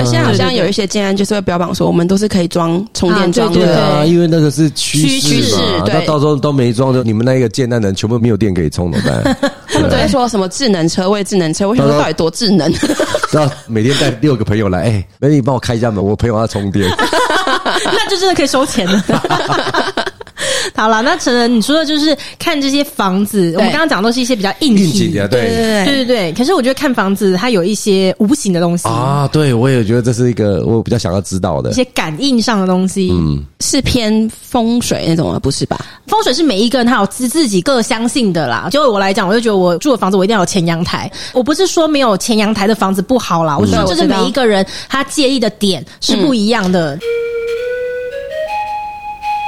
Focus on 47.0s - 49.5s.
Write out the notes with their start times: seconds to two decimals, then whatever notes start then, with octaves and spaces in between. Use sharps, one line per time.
47.01 A#4
47.47 A#4
47.56 B4
48.11 C#5
48.29 D#5
48.47 G#5
48.66 G#5
49.21 G#5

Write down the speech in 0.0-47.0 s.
对，现在好像有一些建安就是会标榜说我们都是可以装充电桩的。对啊，因为那个是趋势嘛，那到时候都没装就你们那个。贱蛋人全部没有电可以充怎么办？他们都在说什么智能车位、智能车位，我想说到底多智能？然后每天带六个朋友来，哎、欸，美女，你帮我开一下门，我朋友要充电，那就真的可以收钱了。好了，那成人你说的就是看这些房子，我们刚刚讲的都是一些比较硬体的，对对对对对对。可是我觉得看房子，它有一些无形的东西啊。对，我也觉得这是一个我比较想要知道的一些感应上的东西。嗯，是偏风水那种吗？不是吧？风水是每一个人他有自自己各相信的啦。就我来讲，我就觉得我住的房子我一定要有前阳台。我不是说没有前阳台的房子不好啦，我说就是每一个人他介意的点是不一样的。